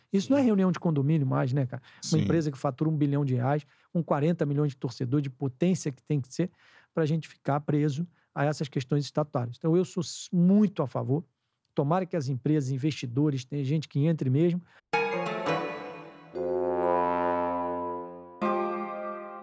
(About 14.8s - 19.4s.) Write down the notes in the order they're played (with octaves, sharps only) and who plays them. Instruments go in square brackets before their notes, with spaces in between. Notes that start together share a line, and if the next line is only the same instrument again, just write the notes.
[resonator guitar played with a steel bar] G3 A#4 G#5 [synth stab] G#6 A6 C#7
[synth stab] F3 C#5 C7
[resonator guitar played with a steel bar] F#3 A3
[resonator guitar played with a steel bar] G2 E3 B4 [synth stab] D3 F#4
[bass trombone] F2 [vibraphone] F#4 C5
[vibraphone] B5
[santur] F3 G4 [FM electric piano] G#3 D#5 D6